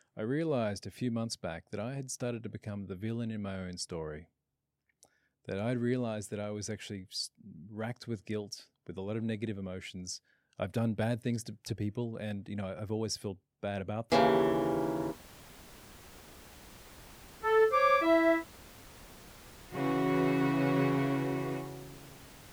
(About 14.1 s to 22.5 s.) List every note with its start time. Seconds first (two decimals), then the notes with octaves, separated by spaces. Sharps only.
14.12 D#2 A2 C#3 E3
17.42 A4
17.71 C5 C#5 D6
18.01 E4 E5
19.73 C#3 E3 F#4